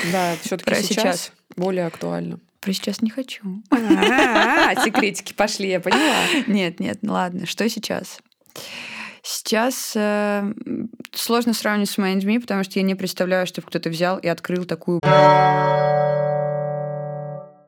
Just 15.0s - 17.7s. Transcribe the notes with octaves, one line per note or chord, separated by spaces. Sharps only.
D3 F#3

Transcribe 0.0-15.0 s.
Да, все-таки сейчас, сейчас. более актуально. Про сейчас не хочу. А, секретики пошли, я поняла. Нет, нет, ну ладно. Что сейчас? Сейчас э, сложно сравнивать с MindMe, потому что я не представляю, чтобы кто-то взял и открыл такую